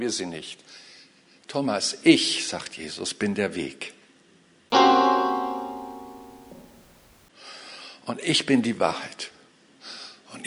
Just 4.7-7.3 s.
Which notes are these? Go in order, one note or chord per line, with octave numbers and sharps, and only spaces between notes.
A#3 C4 C#4 F#4 G4 C5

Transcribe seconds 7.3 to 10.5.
Und ich bin die Wahrheit. Und